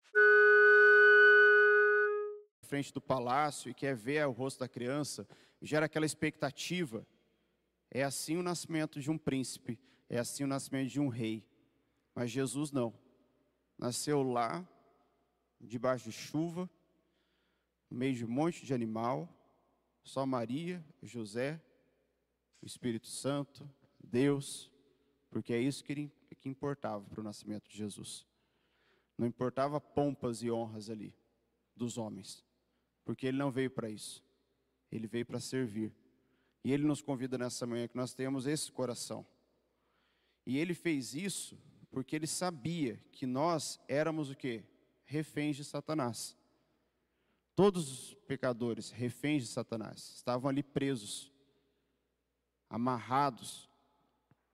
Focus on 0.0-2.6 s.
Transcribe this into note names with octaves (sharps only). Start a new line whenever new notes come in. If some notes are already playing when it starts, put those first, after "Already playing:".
G#4 F#6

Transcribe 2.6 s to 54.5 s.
frente do palácio e quer ver o rosto da criança, gera aquela expectativa. É assim o nascimento de um príncipe, é assim o nascimento de um rei. Mas Jesus não. Nasceu lá, debaixo de chuva, no meio de um monte de animal, só Maria, José, o Espírito Santo, Deus, porque é isso que ele que importava para o nascimento de Jesus. Não importava pompas e honras ali dos homens, porque ele não veio para isso. Ele veio para servir. E ele nos convida nessa manhã que nós tenhamos esse coração. E ele fez isso porque ele sabia que nós éramos o quê? Reféns de Satanás. Todos os pecadores, reféns de Satanás, estavam ali presos, amarrados.